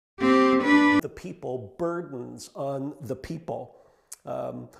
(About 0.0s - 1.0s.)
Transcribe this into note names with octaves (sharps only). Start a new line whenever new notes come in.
C4 G4
D4 B4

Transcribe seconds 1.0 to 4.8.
the people, burdens on the people, um,